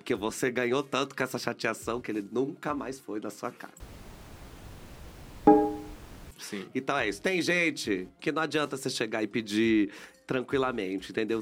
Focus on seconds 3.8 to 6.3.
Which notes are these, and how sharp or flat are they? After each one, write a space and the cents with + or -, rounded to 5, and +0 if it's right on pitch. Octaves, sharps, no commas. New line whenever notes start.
D#4 -45 G#4 +40 G#5 -25